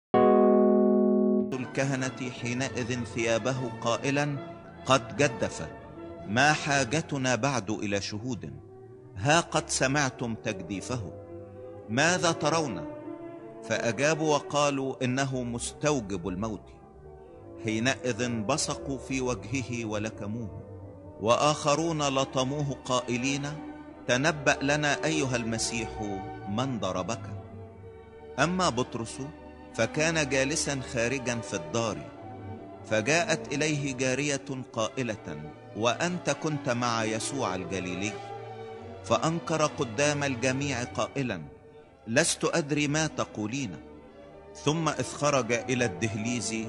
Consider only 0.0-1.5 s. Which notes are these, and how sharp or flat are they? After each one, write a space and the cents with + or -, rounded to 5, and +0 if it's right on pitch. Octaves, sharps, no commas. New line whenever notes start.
G#3 +0 B3 -5 F#4 +0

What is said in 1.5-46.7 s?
الكهنة حينئذ ثيابه قائلا قد جدف ما حاجتنا بعد إلى شهود؟ ها قد سمعتم تجديفه ماذا ترون؟ فأجابوا وقالوا إنه مستوجب الموت. حينئذ بصقوا في وجهه ولكموه وآخرون لطموه قائلين تنبأ لنا أيها المسيح من ضربك. أما بطرس فكان جالسا خارجا في الدار فجاءت إليه جارية قائلة وأنت كنت مع يسوع الجليلي؟ فأنكر قدام الجميع قائلا لست أدري ما تقولين. ثم اذ خرج إلى الدهليز